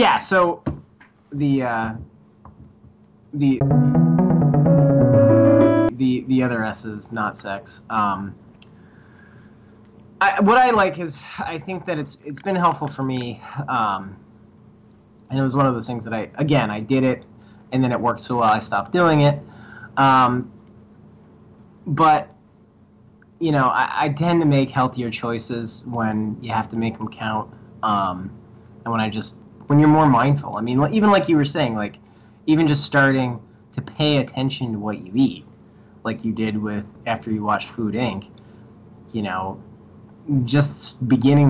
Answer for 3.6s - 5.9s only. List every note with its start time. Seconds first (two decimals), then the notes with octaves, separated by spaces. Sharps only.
3.61 C#3
3.71 D3 B3
3.95 E3
4.19 F#3
4.30 E3
4.42 D3
4.54 D3
4.65 E3 C#4
4.78 D3 C#4
4.90 C#3
4.97 B2 B3
5.13 A2 C#4
5.30 E4
5.45 D4
5.61 E4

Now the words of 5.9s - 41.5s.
the the other S is not sex. Um, I, what I like is I think that it's it's been helpful for me, um, and it was one of those things that I again I did it, and then it worked so well I stopped doing it. Um, but you know, I, I tend to make healthier choices when you have to make them count, um, and when I just when you're more mindful. I mean, even like you were saying, like even just starting to pay attention to what you eat, like you did with after you watched Food Inc. You know, just beginning